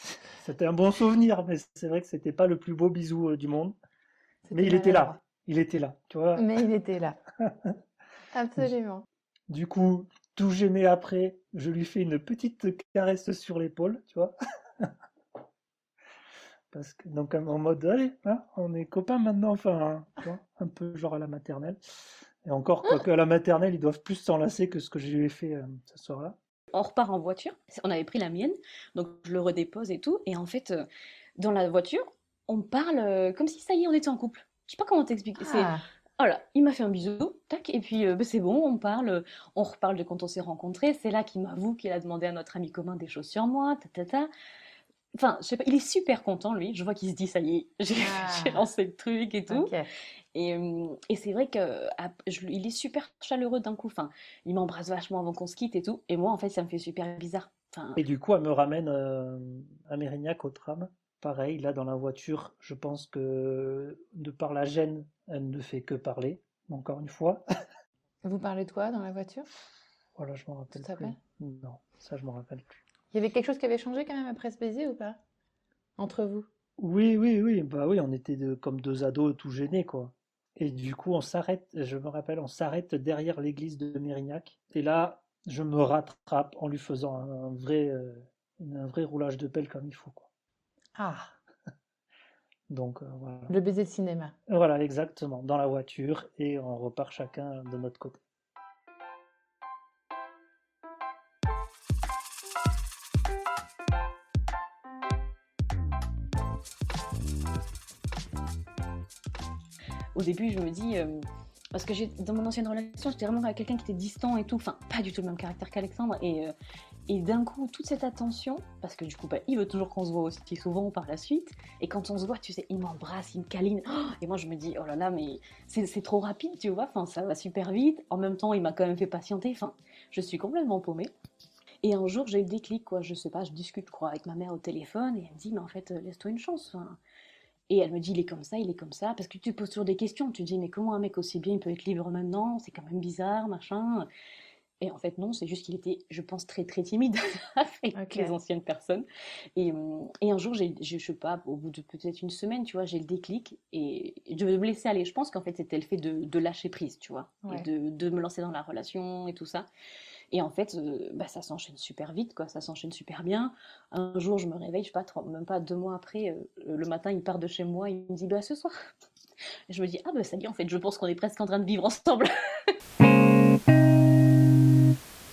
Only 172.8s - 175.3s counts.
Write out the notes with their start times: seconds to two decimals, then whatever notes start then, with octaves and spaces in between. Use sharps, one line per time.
173.01 C#3 G#3 A#3 C#4 C5
173.68 C3 D#4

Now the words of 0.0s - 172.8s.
c'était un bon souvenir, mais c'est vrai que c'était pas le plus beau bisou euh, du monde. Mais il était là. Il était là, tu vois. Mais il était là. Absolument. Du coup, tout gêné après, je lui fais une petite caresse sur l'épaule, tu vois. Parce que, donc, en mode, allez, hein, on est copains maintenant, enfin, hein, un peu genre à la maternelle. Et encore, quoique à la maternelle, ils doivent plus s'enlacer que ce que je lui ai fait euh, ce soir-là. On repart en voiture. On avait pris la mienne, donc je le redépose et tout. Et en fait, euh, dans la voiture, on parle euh, comme si ça y est, on était en couple. Je sais pas comment t'expliquer. Ah. Voilà, il m'a fait un bisou, tac, et puis euh, bah, c'est bon, on parle, on reparle de quand on s'est rencontrés. C'est là qu'il m'avoue qu'il a demandé à notre ami commun des choses sur moi, ta ta ta. Enfin, je sais pas, il est super content lui. Je vois qu'il se dit ça y est, j'ai ah. lancé le truc et tout. Et, euh, et c'est vrai que il est super chaleureux d'un coup. Enfin, il m'embrasse vachement avant qu'on se quitte et tout. Et moi, en fait, ça me fait super bizarre. Enfin... Et du coup, elle me ramène euh, à Mérignac au tram. Pareil, là dans la voiture, je pense que de par la gêne, elle ne fait que parler, encore une fois. Vous parlez de quoi dans la voiture? Voilà, je m'en rappelle plus. Non, ça je m'en rappelle plus. Il y avait quelque chose qui avait changé quand même après ce baiser ou pas? Entre vous? Oui, oui, oui. Bah oui, on était comme deux ados tout gênés, quoi. Et du coup, on s'arrête, je me rappelle, on s'arrête derrière l'église de Mérignac. Et là, je me rattrape en lui faisant un, vrai, euh, un vrai roulage de pelle comme il faut, quoi. Ah. Donc euh, voilà. Le baiser de cinéma. Voilà, exactement. Dans la voiture et on repart chacun de notre côté. Au début, je me dis, euh, parce que j'ai dans mon ancienne relation, j'étais vraiment avec quelqu'un qui était distant et tout, enfin pas du tout le même caractère qu'Alexandre, et, euh, d'un coup toute cette attention, parce que du coup bah, il veut toujours qu'on se voit aussi souvent par la suite, et quand on se voit, tu sais, il m'embrasse, il me câline, oh, et moi je me dis oh là là mais c'est trop rapide, tu vois, enfin ça va super vite. En même temps, il m'a quand même fait patienter, enfin je suis complètement paumée. Et un jour, j'ai eu le déclic, quoi. Je sais pas, je discute, quoi, avec ma mère au téléphone, et elle me dit, mais en fait, laisse-toi une chance. Et elle me dit, il est comme ça, il est comme ça, parce que tu te poses toujours des questions. Tu dis, mais comment un mec aussi bien, il peut être libre maintenant? C'est quand même bizarre, machin. Et en fait, non, c'est juste qu'il était, je pense, très très timide avec les anciennes personnes. Et, et un jour, j'ai, je sais pas, au bout de peut-être une semaine, tu vois, j'ai le déclic et je me laisser aller. Je pense qu'en fait, c'était le fait de, de lâcher prise, tu vois, et de, de me lancer dans la relation et tout ça. Et en fait, euh, bah, ça s'enchaîne super vite, quoi. Ça s'enchaîne super bien. Un jour, je me réveille, je sais pas, même pas deux mois après, euh, le matin, il part de chez moi, il me dit, bah, ce soir. Et je me dis, ah, bah, ça y est, en fait, je pense qu'on est presque en train de vivre ensemble.